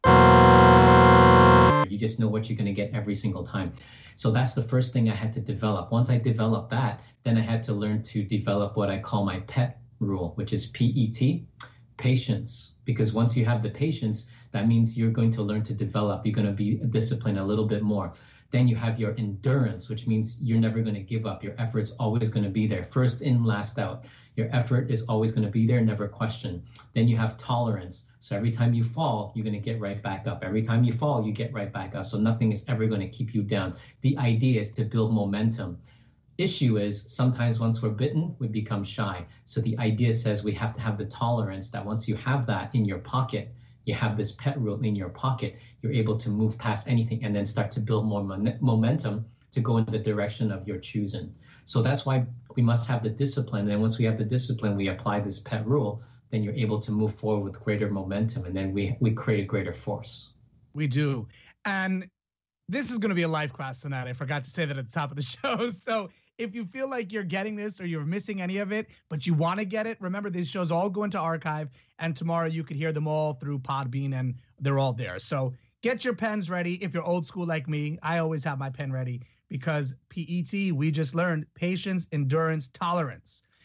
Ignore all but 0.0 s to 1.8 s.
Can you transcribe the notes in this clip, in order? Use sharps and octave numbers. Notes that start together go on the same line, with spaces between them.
E2 B2 F#3 A#3 C5
C5
D3